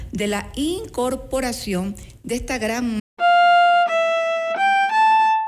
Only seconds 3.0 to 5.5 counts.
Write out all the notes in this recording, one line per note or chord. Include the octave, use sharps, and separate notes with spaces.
F5
E5
G5
A5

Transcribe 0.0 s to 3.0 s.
de la incorporación de esta gran